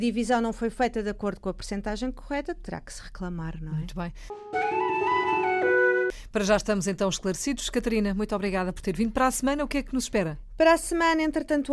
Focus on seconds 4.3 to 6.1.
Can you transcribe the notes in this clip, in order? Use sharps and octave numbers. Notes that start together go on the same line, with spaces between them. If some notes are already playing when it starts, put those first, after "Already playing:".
Already playing: G#4
A4 F#5
G#5
F#4 A5
B5
F#4 A5
G#4
F#4 B5
G#4 A5
F#4
F#5
F#4 B4